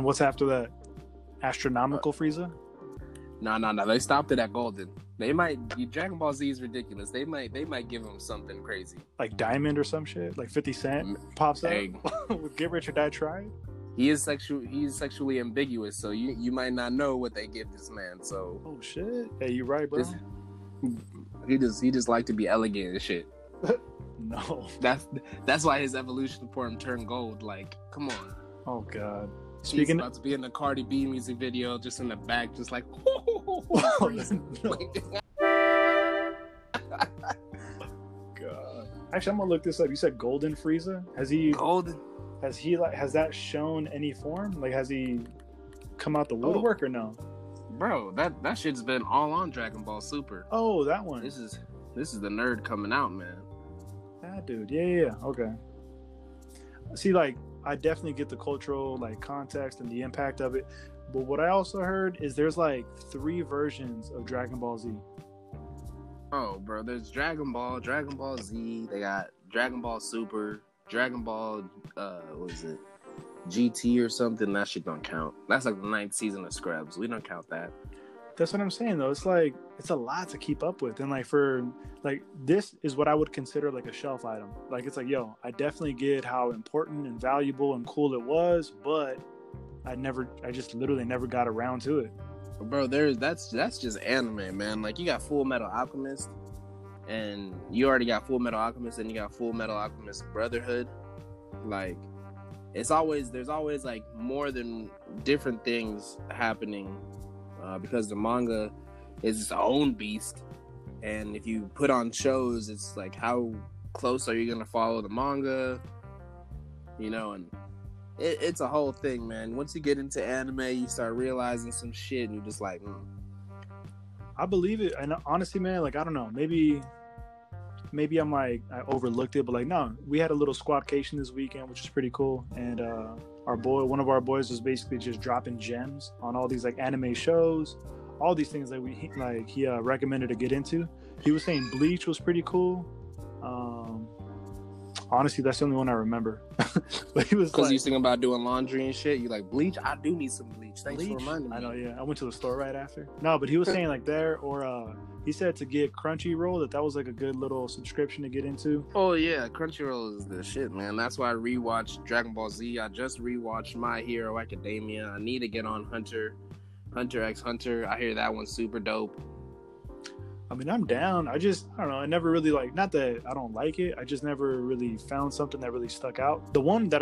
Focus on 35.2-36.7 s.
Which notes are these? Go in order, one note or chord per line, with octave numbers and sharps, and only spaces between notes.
E4 G4 D5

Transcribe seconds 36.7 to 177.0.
God. Actually, I'm gonna look this up. You said Golden Frieza. Has he? Golden. Has he like? Has that shown any form? Like, has he come out the Oh. woodwork or no? Bro, that that shit's been all on Dragon Ball Super. Oh, that one. This is this is the nerd coming out, man. That dude. Yeah, yeah, yeah. Okay. See, like, I definitely get the cultural like context and the impact of it. But what I also heard is there's like three versions of Dragon Ball Z. Oh, bro, there's Dragon Ball, Dragon Ball Z. They got Dragon Ball Super, Dragon Ball. Uh, what is it? GT or something. That shit don't count. That's like the ninth season of Scrubs. We don't count that. That's what I'm saying though. It's like it's a lot to keep up with, and like for like this is what I would consider like a shelf item. Like it's like, yo, I definitely get how important and valuable and cool it was, but I never, I just literally never got around to it. Bro, there's that's that's just anime, man. Like you got Full Metal Alchemist, and you already got Full Metal Alchemist, and you got Full Metal Alchemist Brotherhood. Like it's always there's always like more than different things happening uh, because the manga is its own beast, and if you put on shows, it's like how close are you gonna follow the manga? You know, and it, it's a whole thing, man. Once you get into anime, you start realizing some shit, and you're just like, mm. I believe it, and honestly, man, like I don't know, maybe, maybe I'm like I overlooked it, but like no, we had a little squadcation this weekend, which is pretty cool, and uh our boy, one of our boys, was basically just dropping gems on all these like anime shows, all these things that we like he uh, recommended to get into. He was saying Bleach was pretty cool. Um, honestly, that's the only one I remember. but he was because like, you thinking about doing laundry and shit. You like bleach? I do need some bleach. Thanks for reminding me. I know, yeah. I went to the store right after. No, but he was saying like there, or uh, he said to get Crunchyroll that that was like a good little subscription to get into. Oh yeah, Crunchyroll is the shit, man. That's why I rewatched Dragon Ball Z. I just rewatched My Hero Academia. I need to get on Hunter, Hunter X Hunter. I hear that one's super dope. I mean, I'm down. I just, I don't know. I never really like, not that I don't like it. I just never really found something that really stuck out. The one that